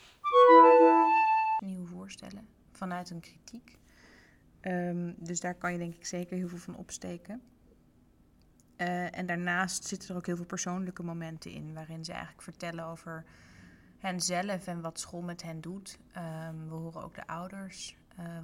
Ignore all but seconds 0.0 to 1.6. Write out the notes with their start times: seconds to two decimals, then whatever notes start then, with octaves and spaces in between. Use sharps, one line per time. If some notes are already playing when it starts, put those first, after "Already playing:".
0.24 D6
0.32 B4 C#6
0.47 E4 B5
0.62 B4 A5
0.77 E4